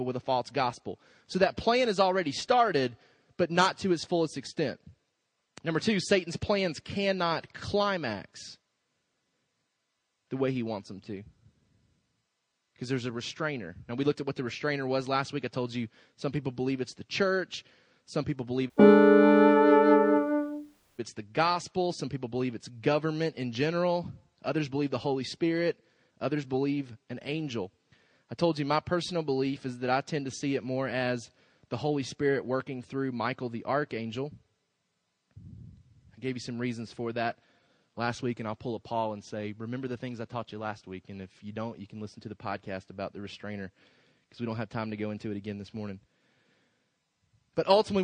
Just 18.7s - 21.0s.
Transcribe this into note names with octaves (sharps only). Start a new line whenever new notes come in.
G#3 D4 A4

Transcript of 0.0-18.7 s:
with a false gospel. So that plan has already started, but not to its fullest extent. Number two, Satan's plans cannot climax the way he wants them to because there's a restrainer. Now, we looked at what the restrainer was last week. I told you some people believe it's the church, some people believe